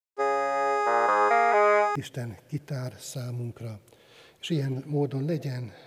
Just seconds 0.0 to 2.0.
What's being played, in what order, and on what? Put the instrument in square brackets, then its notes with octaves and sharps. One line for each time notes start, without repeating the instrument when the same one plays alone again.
[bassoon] C#3 [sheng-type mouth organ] G#4
[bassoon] A#2
G#2
A#3
G#3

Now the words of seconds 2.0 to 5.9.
Isten kitár számunkra. És ilyen módon legyen